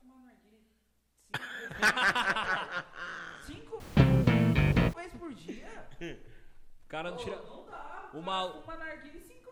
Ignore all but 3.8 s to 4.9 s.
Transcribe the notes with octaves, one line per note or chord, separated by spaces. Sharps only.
B1 C3 E3 G3
A#2 E3 A3
G1 D2 C3
E1 A#1 G#2